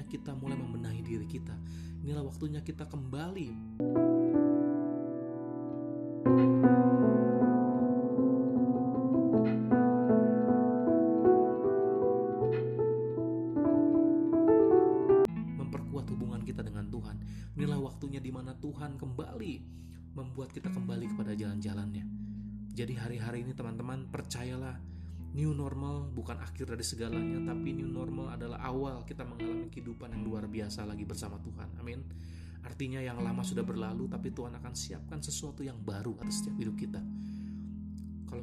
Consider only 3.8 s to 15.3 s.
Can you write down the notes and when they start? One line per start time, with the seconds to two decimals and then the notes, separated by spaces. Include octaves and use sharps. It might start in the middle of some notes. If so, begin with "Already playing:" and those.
Already playing: B2 B3 D4
3.95 E4
4.34 D4
6.25 B2 C4
6.63 B3
7.03 A3
7.41 B3
7.80 B3
8.18 C4
8.56 B3
8.75 B3
8.94 C4
9.14 E4
9.33 B2 A3
9.71 B3
10.09 A3
10.48 B3
10.87 E4
11.25 F#4
11.64 G4
12.02 B4
12.41 B2 A4
12.79 A4
13.17 E4
13.56 D4
13.64 E4
13.74 D4
13.94 E4
14.33 E4
14.48 A4
14.59 G4
14.71 F#4
15.09 G4